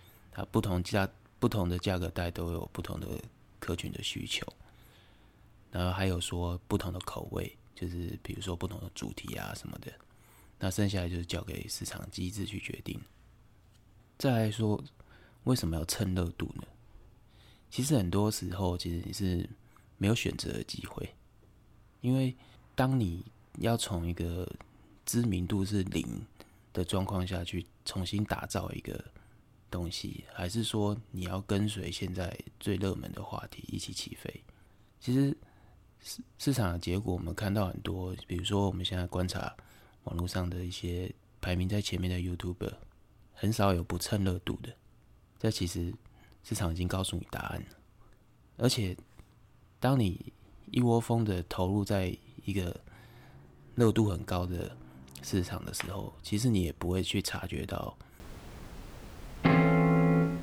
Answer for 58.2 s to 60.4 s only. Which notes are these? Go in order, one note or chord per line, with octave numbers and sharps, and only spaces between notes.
E3 C4 C#4 F4 F#4 A4